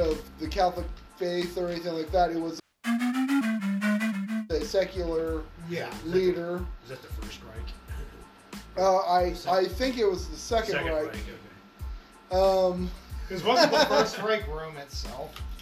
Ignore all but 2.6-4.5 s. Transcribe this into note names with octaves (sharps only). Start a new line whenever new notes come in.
A#3
B3
C4
C#4
A3
G3
G#3
A3
G3
A3